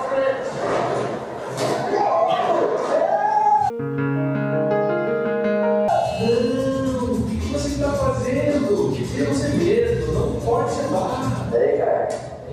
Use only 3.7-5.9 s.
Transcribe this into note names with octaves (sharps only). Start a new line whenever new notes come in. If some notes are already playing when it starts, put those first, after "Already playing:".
Already playing: A#3
C#3
C#3
D#4
G#3
D#3
G#4
F4
A#3
G#3
G#3
A#4